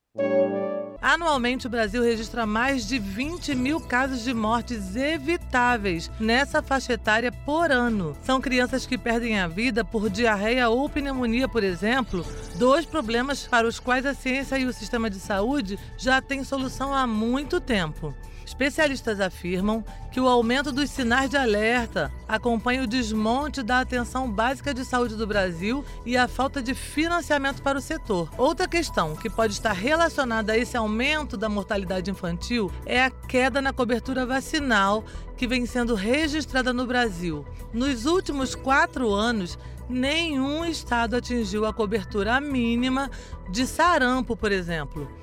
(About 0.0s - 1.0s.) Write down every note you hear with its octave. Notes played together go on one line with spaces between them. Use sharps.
A2 G3 D4 C#5
D5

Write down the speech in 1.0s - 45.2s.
Anualmente, o Brasil registra mais de 20 mil casos de mortes evitáveis nessa faixa etária por ano. São crianças que perdem a vida por diarreia ou pneumonia, por exemplo, dois problemas para os quais a ciência e o sistema de saúde já têm solução há muito tempo. Especialistas afirmam que o aumento dos sinais de alerta acompanha o desmonte da atenção básica de saúde do Brasil e a falta de financiamento para o setor. Outra questão que pode estar relacionada a esse aumento da mortalidade infantil é a queda na cobertura vacinal que vem sendo registrada no Brasil. Nos últimos quatro anos, nenhum estado atingiu a cobertura mínima de sarampo, por exemplo.